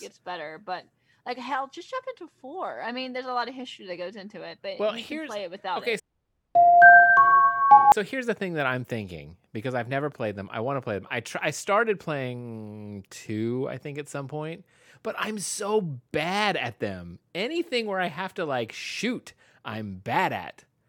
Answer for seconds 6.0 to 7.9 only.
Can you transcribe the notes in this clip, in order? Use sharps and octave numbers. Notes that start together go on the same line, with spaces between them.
F5
G6
C#6
G#5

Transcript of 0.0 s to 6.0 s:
It gets better, but like hell, just jump into four. I mean, there's a lot of history that goes into it, but Well, you here's- can play it without Okay, it.